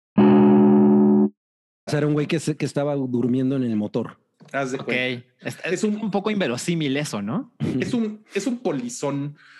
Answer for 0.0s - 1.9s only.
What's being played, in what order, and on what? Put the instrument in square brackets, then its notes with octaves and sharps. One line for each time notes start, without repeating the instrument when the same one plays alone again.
[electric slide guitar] G#3 D4 F#4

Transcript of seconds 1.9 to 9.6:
O sea, era un güey que, se, que estaba durmiendo en el motor. Haz de ok, es, es, un, un poco inverosímil eso, ¿no? Es un, es un polizón.